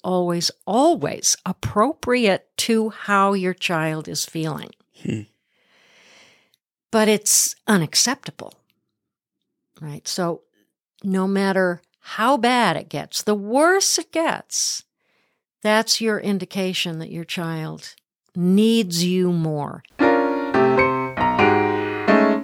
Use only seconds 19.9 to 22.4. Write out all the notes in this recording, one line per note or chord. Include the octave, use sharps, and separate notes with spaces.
C#4 D4 F4 A#4
C3 A3 G4
C3 C5 C#7
B1 A#5
G#2 G#3 F#4 G4 D7 F7
G#3 A3 C#4 D#4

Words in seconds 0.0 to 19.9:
always, always appropriate to how your child is feeling. Hmm. But it's unacceptable, right? So no matter how bad it gets, the worse it gets, that's your indication that your child needs you more,